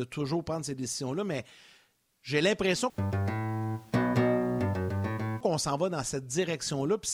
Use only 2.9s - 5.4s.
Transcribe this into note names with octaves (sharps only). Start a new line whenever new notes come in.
G2
G2
A2
B1 B2
B1 B2
G2
F#2
G2
A2
A2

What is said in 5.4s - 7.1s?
qu'on s'en va dans cette direction-là.